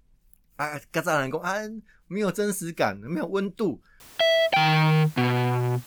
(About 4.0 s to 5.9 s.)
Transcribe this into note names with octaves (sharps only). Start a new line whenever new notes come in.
E5
D#3 G5
B2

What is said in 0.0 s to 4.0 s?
啊，各家人讲啊，没有真实感，没有温度